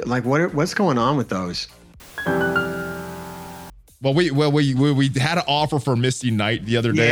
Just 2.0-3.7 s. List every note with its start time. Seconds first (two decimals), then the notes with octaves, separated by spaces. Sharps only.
2.18 G#6
2.26 F2 C3 E3 G3 G6
2.41 F#6
2.56 F6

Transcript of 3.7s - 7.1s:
Well, we well we we, we had an offer for Misty Knight the other day.